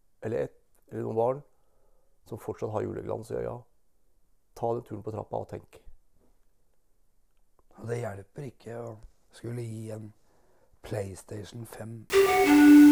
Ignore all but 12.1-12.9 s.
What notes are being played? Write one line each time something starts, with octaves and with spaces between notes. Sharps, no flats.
G4
F#5
D4